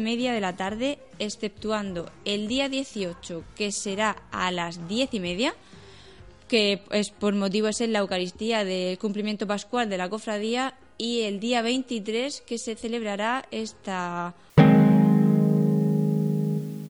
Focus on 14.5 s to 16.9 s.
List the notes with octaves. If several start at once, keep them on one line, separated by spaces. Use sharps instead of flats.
D#3 F#3 G#3 C4